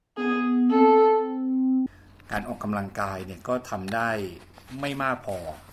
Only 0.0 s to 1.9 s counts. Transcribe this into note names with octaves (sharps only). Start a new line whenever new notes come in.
B3 G#4
C4 A4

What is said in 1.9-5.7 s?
การออกกำลังกายเนี่ยก็ทำได้ไม่มากพอ